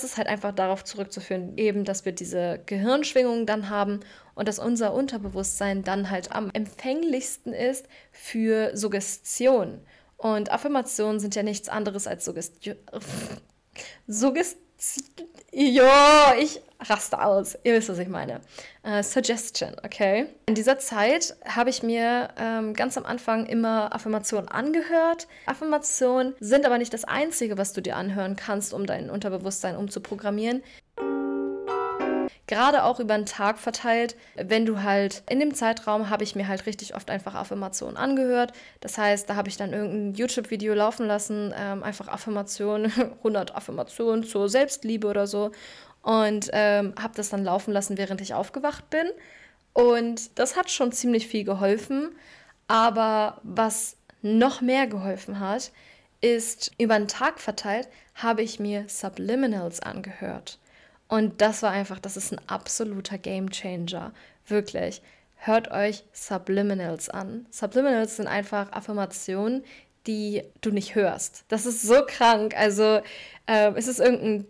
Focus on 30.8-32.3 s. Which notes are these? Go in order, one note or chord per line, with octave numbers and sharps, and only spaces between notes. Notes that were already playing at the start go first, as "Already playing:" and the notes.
C#4 G4 A#4
G4 A#4 F#5 B5 E6
C4 D#4 F#4 C#5 G5